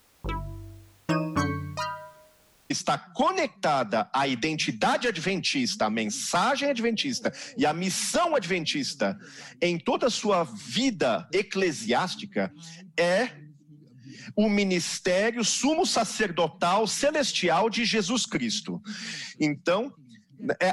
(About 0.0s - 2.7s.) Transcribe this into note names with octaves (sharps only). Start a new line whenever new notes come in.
G1 E4
E3 D#4 C#5 D#7 E7
F#2 D3 C#6 G6 B6 C#7
D#5 B5 F6 G6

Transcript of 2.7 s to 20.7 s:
está conectada à identidade adventista, à mensagem adventista e à missão adventista em toda a sua vida eclesiástica é o ministério sumo sacerdotal celestial de Jesus Cristo. Então, é